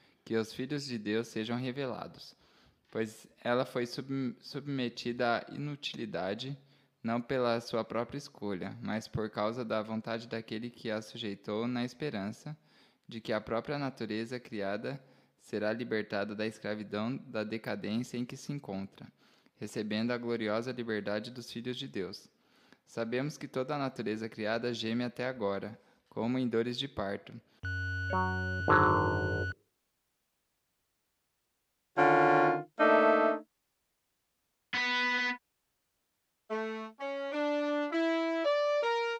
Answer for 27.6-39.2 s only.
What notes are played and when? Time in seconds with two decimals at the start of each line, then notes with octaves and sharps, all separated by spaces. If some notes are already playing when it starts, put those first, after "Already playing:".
27.63 F#2 F#6
28.10 F#3 C#5
28.68 G#1 D3 F#3
31.98 D3 D#3 C#4 F4 F#4
32.80 A3 A#3 D4 D#4 E5
34.74 B3 B4
36.50 A3
36.99 C#4
37.32 D4
37.91 E4
38.44 D5
38.83 A#4